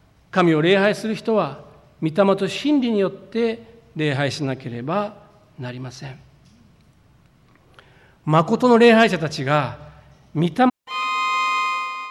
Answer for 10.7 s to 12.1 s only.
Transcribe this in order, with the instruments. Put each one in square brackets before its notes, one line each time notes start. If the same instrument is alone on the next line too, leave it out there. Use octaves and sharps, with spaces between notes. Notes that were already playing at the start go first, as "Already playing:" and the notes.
[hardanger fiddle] C6 D#6